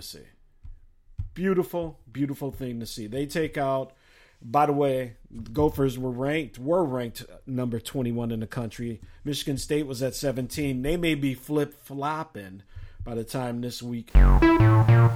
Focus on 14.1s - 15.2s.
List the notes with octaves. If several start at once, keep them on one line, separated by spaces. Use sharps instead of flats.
F#1
E4
A2
A#2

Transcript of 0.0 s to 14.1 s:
see. Beautiful, beautiful thing to see. They take out by the way, Gophers were ranked were ranked number 21 in the country. Michigan State was at 17. They may be flip flopping by the time this week